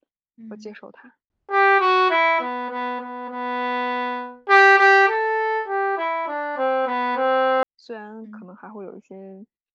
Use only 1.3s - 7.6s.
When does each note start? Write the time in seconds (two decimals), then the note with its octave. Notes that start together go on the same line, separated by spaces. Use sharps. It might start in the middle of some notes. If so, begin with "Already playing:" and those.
1.51 G4
1.80 F#4
2.10 E4
2.40 B3
2.70 B3
3.01 B3
3.30 B3
4.49 G4
4.79 G4
5.09 A4
5.68 G4
5.97 E4
6.28 D4
6.57 C4
6.87 B3
7.17 C4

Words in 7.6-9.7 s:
虽然可能还会有一些